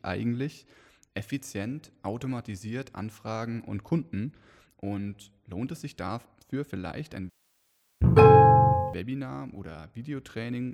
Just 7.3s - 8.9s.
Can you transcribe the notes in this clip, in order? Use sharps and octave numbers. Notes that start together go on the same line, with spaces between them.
D2 B2 F3
F#2 A#2 C#3 A4 C5 G#5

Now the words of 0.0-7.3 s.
eigentlich effizient, automatisiert Anfragen und Kunden und lohnt es sich dafür vielleicht ein